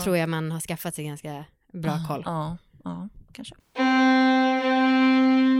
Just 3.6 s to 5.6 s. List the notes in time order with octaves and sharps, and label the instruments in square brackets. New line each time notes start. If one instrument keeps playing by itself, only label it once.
[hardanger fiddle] C4
C4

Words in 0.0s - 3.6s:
tror jag man har skaffat sig ganska bra koll. Ja, ja, kanske.